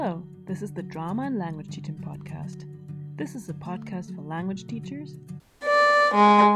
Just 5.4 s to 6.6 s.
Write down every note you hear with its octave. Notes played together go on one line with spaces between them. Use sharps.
D5
G#3